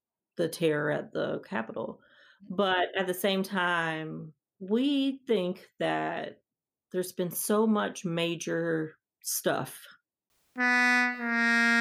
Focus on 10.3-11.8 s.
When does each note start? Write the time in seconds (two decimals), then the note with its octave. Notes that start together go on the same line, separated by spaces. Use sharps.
10.58 B3
11.18 A#3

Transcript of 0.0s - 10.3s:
the terror at the Capitol. But at the same time, we think that there's been so much major stuff,